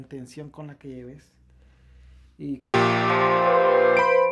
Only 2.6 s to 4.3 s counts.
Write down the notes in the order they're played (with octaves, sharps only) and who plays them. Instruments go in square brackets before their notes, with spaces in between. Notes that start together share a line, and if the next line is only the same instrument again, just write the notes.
[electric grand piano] A#1 A#2 G4
[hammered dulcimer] F3
[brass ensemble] B4 C5
[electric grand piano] B5 D7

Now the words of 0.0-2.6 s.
intención con la que lleves. Y